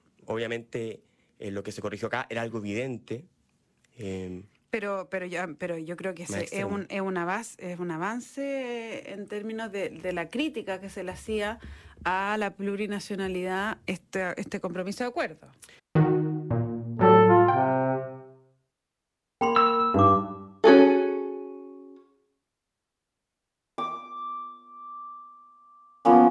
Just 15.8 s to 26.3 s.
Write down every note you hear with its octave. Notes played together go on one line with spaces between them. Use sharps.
D#3 F#4
A#2
A2 F#3 G3 A4
F4
C3 G5
A#3 G5 B5 C6
B5 E6
G2 D#4 D6
C#4 F#4 G#4 A4
D6
F3 A#3 B3 C#4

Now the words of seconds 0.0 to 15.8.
obviamente eh, lo que se corrigió acá era algo evidente. Pero, pero, ya, pero yo creo que es, un, es, una base, es un avance en términos de, de la crítica que se le hacía a la plurinacionalidad, este, este compromiso de acuerdo.